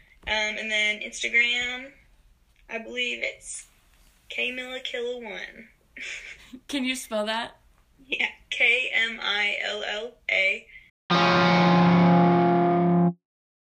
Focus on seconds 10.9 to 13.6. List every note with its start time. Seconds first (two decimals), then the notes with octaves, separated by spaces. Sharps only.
11.11 F3 C#4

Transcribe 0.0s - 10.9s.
Um, and then Instagram, I believe it's K Millakilla one. Can you spell that? Yeah, K M I L L A